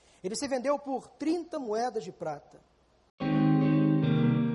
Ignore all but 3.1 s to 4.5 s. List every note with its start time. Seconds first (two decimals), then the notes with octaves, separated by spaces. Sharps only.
3.20 D#3 G#3 C4 D#4 G4 C#5
3.61 D#3 G#3 D#4 G4 C#5
4.02 C2 C3 D#3 G3 A#3
4.23 A#3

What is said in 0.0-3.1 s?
Ele se vendeu por 30 moedas de prata.